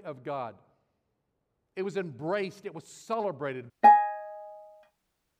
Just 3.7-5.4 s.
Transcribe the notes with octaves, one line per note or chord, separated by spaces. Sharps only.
D#5 G#5